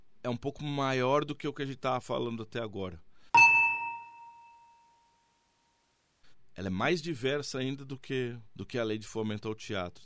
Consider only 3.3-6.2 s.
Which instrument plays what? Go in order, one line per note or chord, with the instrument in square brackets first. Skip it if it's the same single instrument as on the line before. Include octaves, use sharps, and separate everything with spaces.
[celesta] A#5 E7